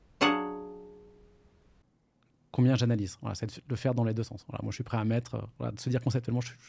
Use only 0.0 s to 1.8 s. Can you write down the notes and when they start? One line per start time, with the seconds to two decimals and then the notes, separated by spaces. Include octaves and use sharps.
0.21 F#3 D4 G#4 F5 F#5